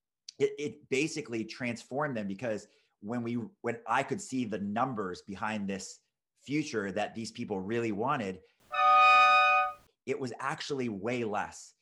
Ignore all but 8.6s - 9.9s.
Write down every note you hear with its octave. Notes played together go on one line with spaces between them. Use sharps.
D5 F#5 D#6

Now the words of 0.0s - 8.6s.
it, it basically transformed them because when we, when I could see the numbers behind this future that these people really wanted,